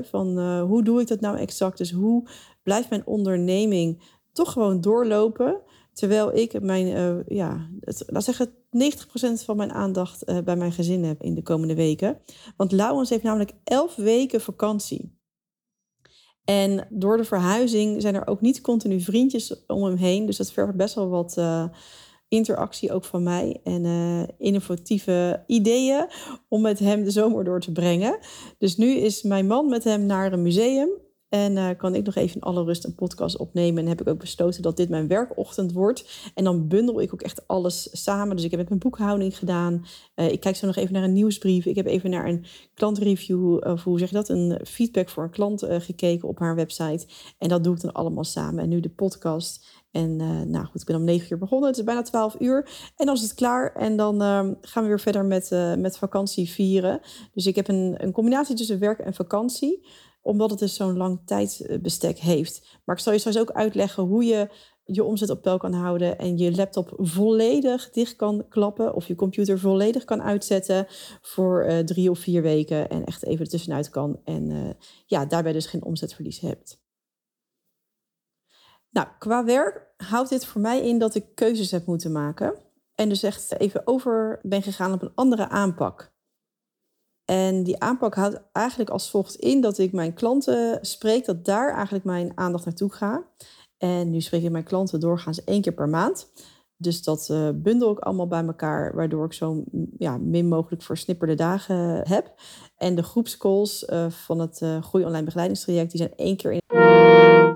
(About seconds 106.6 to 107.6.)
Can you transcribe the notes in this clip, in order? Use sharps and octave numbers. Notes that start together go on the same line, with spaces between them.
E3 F#3 A#3 F4 A#4